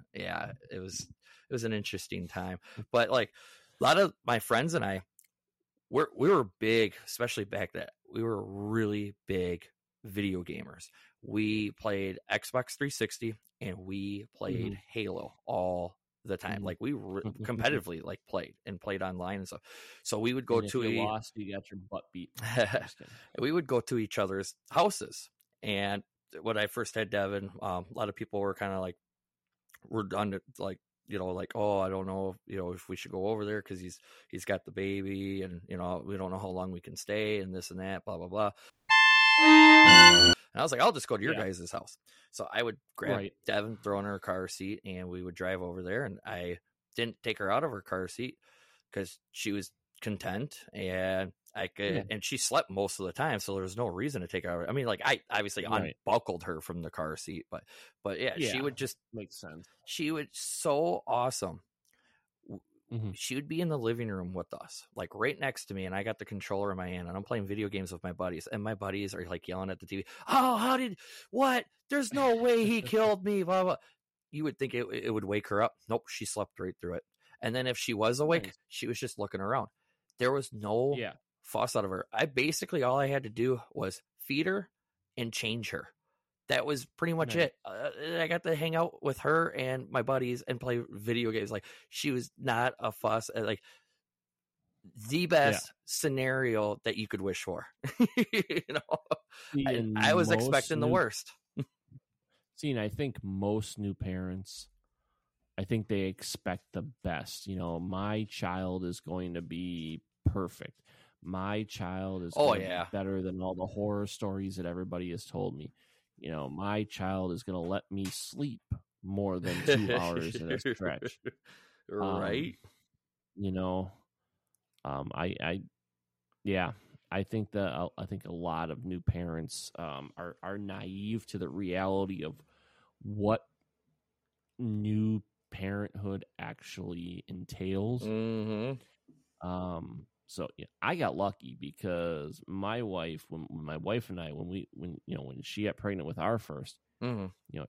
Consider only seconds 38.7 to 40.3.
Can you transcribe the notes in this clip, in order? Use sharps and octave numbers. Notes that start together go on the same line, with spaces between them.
A5 C6
D#4
F2 F#6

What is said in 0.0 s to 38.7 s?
Yeah, it was it was an interesting time. But like a lot of my friends and I we're we were big, especially back then. We were really big video gamers. We played Xbox 360 and we played mm-hmm. Halo all the time. Mhm. Like we re- competitively like played and played online and stuff. So we would go if to you a lost, you got your butt beat. We would go to each other's houses. And when I first had Devin, um, a lot of people were kind of like redundant, like you know, like oh, I don't know, you know, if we should go over there because he's he's got the baby, and you know, we don't know how long we can stay, and this and that, blah blah blah.